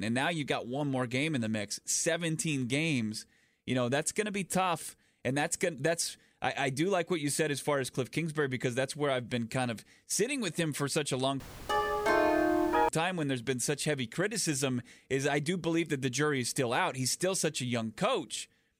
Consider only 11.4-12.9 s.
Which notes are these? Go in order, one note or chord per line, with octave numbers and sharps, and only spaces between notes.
G#4 D5
A3 D#4 F4
A#4 D#5 G#5